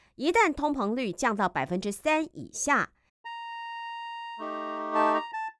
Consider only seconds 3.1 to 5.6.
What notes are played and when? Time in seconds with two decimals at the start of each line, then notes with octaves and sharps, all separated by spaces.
3.25 A#5
4.38 A3 D#4 G4
4.95 A5
5.14 A#5
5.33 A5